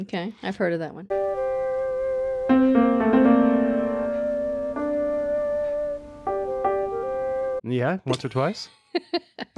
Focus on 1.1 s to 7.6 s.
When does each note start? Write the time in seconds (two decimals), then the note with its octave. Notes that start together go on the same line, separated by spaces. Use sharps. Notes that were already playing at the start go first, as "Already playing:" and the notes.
Already playing: G4 D5
1.36 C5
2.49 C4
2.75 A#3
3.00 A3 A4
3.10 A#4
3.13 C4 C5
3.25 A#3 D5
4.76 D4 D5
6.27 G4 D5
6.46 C5
6.64 G4 D5
6.91 A#4
7.03 C5